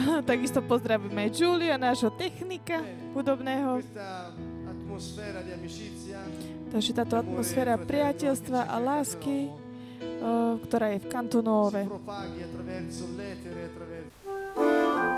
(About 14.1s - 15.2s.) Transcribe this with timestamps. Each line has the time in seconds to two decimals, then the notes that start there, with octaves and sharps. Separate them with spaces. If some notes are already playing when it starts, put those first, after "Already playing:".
14.23 G4
14.56 B3 D4 E4 F4 A4
14.92 F2 F3 B3 G5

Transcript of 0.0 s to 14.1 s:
takisto pozdravíme Julia, nášho technika hudobného. Takže táto atmosféra priateľstva a lásky, ktorá je v Kantu